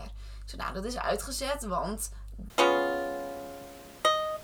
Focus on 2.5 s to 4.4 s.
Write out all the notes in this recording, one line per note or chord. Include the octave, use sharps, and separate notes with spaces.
G#3 B3 C#4 F4
D#5